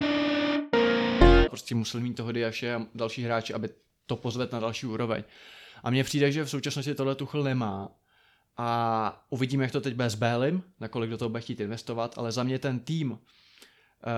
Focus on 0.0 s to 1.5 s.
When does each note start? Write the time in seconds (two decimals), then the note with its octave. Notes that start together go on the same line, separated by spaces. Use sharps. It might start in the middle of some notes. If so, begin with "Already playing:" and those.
0.01 D4 D#4
0.73 A#3 C4 A#4
1.21 F1 C#4 F4 A#4 D#5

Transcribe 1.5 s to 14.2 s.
prostě musel mít toho Diaše a další hráči, aby to pozvet na další úroveň. A mně přijde, že v současnosti tohle Tuchl nemá. A uvidíme, jak to teď bez Bélim, nakolik do toho bude chtít investovat, ale za mě ten tým uh,